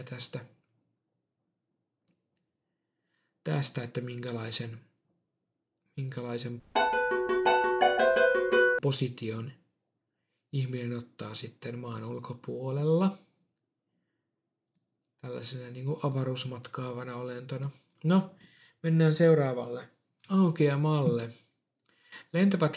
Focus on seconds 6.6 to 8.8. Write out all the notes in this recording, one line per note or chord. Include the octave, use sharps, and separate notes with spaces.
B4 F#5 A5
B4
F#4
F#4
B4 F#5 A5
F#4
B4 D5 F#5
B4 C5 E5
B4 C5
F#4
F#4 B4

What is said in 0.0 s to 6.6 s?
tästä, tästä, että minkälaisen minkälaisen